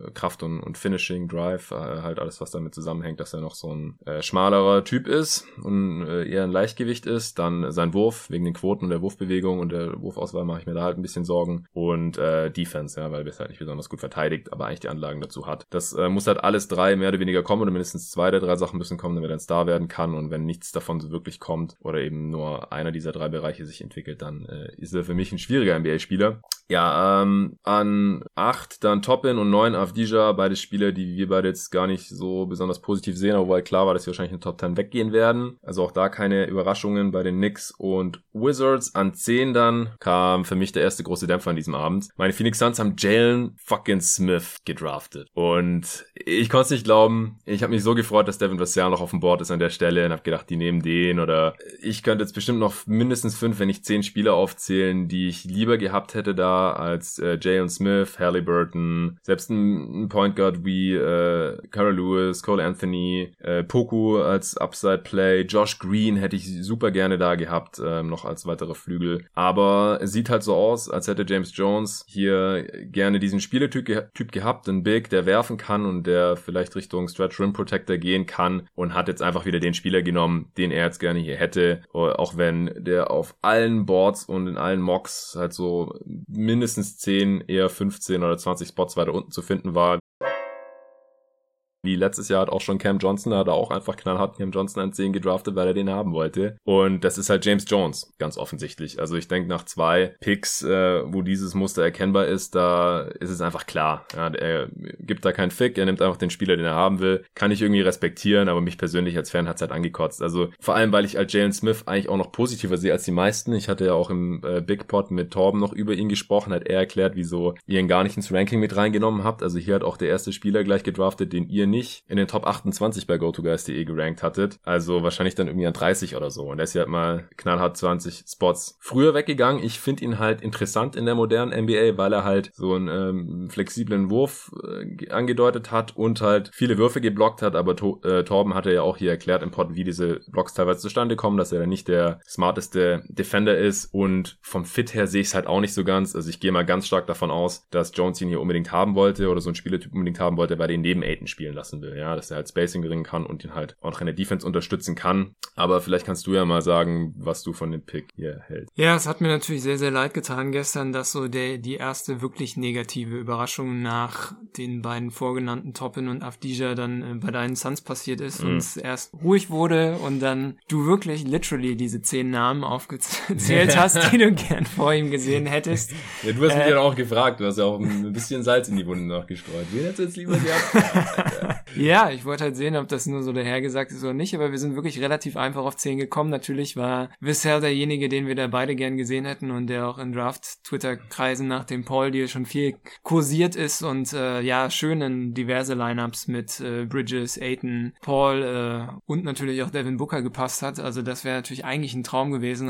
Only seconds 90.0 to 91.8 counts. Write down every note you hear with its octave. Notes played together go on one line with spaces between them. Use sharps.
C5 C#5 E5 A#5